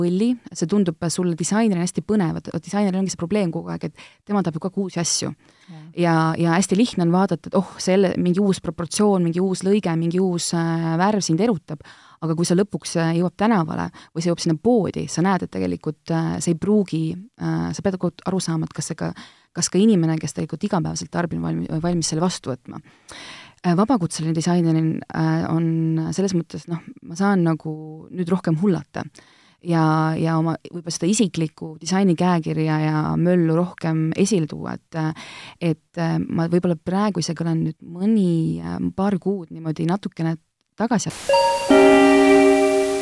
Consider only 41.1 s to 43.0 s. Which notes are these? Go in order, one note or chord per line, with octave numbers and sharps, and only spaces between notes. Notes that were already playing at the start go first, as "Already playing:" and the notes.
C#5 A#5
C#4 G4 D#5